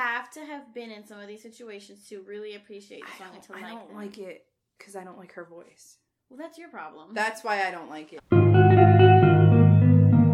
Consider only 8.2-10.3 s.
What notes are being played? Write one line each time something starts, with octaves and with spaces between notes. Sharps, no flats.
G#2 D#3 F4
F#4
F#4
F4
F#4
G#2 D#3 F4
A#3
B3
D#3 A#3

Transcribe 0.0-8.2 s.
You have to have been in some of these situations to really appreciate the song and don't, I like don't like it because I don't like her voice. Well, that's your problem. That's why I don't like it.